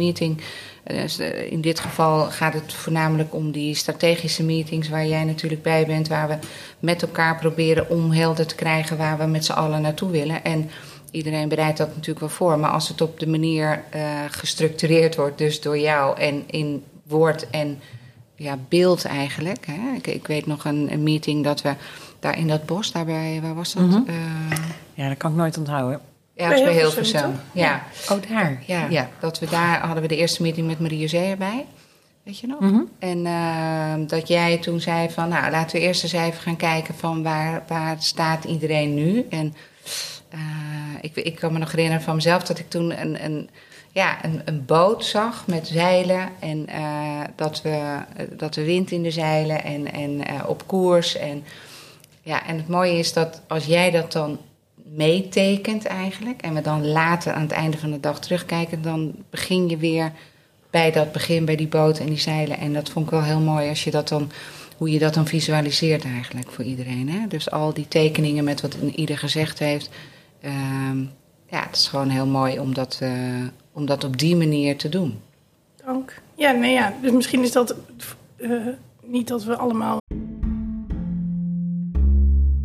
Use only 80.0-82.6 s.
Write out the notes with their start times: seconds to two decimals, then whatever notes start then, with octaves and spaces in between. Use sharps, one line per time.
80.11 A3
80.43 A3
80.90 F3
81.95 C#2